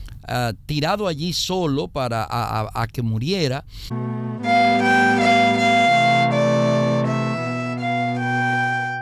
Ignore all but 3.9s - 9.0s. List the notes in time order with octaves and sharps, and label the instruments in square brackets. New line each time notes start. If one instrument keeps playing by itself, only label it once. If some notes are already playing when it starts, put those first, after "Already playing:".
Already playing: [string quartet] B2 A3
A2 G3 B3 F5
G5
F5
F5
C3 E3 A3
D5
E5
B2 B3
F5
G5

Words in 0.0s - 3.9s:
Ah, tirado allí solo para a, que muriera.